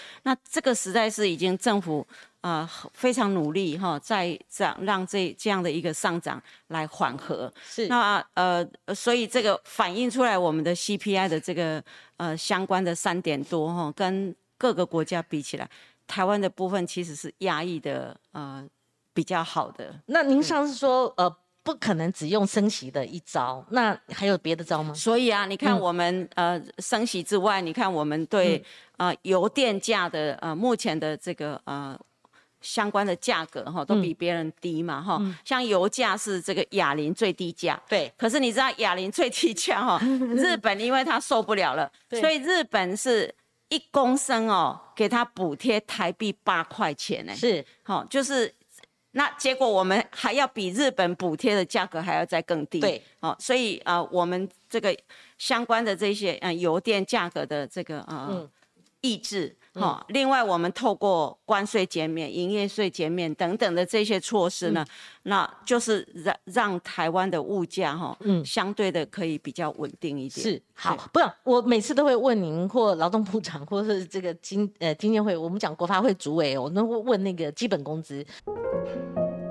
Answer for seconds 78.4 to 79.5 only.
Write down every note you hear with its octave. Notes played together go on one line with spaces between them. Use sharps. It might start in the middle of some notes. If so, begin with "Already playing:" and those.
G#4
A#4
C5
F3 C#5
C4
F3 D#5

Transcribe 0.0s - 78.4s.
那这个实在是已经政府。啊，非常努力哈，在让让这这样的一个上涨来缓和。是那呃，所以这个反映出来我们的 CPI 的这个 呃相关的三点多哈，跟各个国家比起来，台湾的部分其实是压抑的呃比较好的。那您上次说呃不可能只用升息的一招，那还有别的招吗？所以啊，你看我们呃升息之外，你看我们对呃油电价的呃目前的这个呃。相关的价格哈都比别人低嘛哈，像油价是这个哑铃最低价，对。可是你知道哑铃最低价哈，日本因为它受不了了，所以日本是一公升哦，给他补贴台币八块钱呢。是，好，就是那结果我们还要比日本补贴的价格还要再更低，对。好，所以啊，我们这个相关的这些嗯油电价格的这个啊抑制。好，另外我们透过关税减免、营业税减免等等的这些措施呢，那就是让让台湾的物价哈，嗯，相对的可以比较稳定一点。是，好，不是我每次都会问您或劳动部长，或是这个经呃经建会，我们讲国发会主委，我都会问那个基本工资。